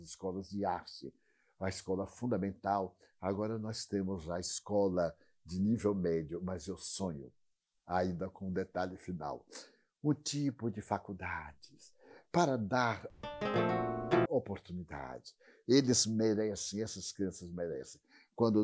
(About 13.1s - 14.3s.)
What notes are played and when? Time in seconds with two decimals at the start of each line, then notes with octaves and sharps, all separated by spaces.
13.23 D4
13.41 G#3 C4
13.54 A#2 F3 A3
13.69 F#4
14.11 B2 E3 F3 A3